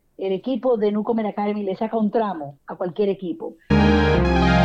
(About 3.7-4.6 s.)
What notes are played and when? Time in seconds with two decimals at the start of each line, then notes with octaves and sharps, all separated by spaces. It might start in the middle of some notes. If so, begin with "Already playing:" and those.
Already playing: D#2 D3 G#3 A#4 G#5
3.80 G5
4.14 C2 C3 F3
4.25 G#5
4.36 G5
4.42 D#5
4.47 F5